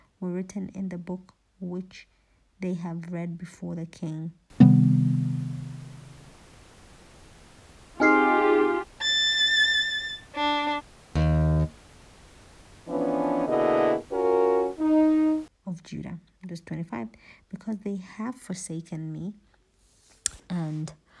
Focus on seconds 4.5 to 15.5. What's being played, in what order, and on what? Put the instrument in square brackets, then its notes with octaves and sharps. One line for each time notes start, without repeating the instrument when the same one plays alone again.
[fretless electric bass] C3 D#3 G3 B3
[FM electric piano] C4 D#4 G#4 [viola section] F4 G4 [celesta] G#5 F6 C7
[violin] A6
D4
[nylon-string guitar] D#2
[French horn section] E3 F3 B3 C#4 D4
B2 D3 A#3 E4 G#4 D#5
C#4 F4 F#4 A#4
D#4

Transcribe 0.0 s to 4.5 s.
were written in the book which they have read before the king